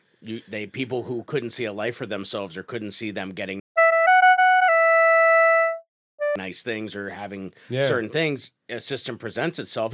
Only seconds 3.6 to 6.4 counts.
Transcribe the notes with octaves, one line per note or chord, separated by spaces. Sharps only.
E5
E5
F#5
F#5
F#5
F#5
E5
D5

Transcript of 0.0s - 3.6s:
you they people who couldn't see a life for themselves or couldn't see them getting